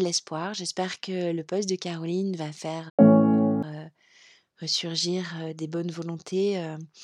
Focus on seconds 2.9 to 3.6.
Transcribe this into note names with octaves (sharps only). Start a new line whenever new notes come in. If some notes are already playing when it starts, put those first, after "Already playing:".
A2 E3 A3 C#4 C#5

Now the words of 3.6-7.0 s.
euh, ressurgir des bonnes volontés.